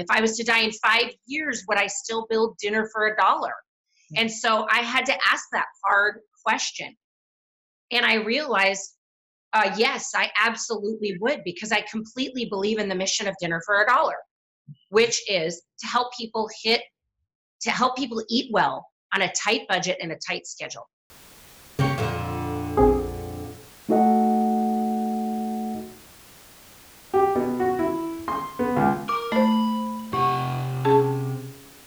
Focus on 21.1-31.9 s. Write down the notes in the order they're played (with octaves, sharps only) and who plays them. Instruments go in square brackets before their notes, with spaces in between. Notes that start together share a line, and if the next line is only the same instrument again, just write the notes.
[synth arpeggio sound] C#3 [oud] A#3 G4 C#5
[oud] F2 A#2 D3
[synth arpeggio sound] A#1 C4 G#4
[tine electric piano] A3 D#4 F#4 A4 D#5 F#5
[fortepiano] G4
B2
F#4
E4
C6
B3
C#2
[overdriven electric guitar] A#4 [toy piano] D6
[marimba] A3 [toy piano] C5 D#5 [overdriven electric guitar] B5
[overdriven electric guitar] C3 F#5 [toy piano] G4
[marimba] C#4 G#4 A5